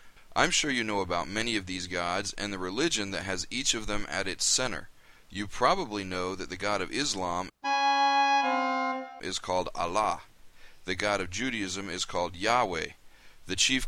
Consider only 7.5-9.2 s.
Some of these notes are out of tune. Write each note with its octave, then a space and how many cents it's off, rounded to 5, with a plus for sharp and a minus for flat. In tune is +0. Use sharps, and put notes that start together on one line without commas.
C#4 +10 G#5 +0 B5 +15
C4 +0 F5 +30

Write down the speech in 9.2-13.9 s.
is called Allah. The god of Judaism is called Yahweh. The chief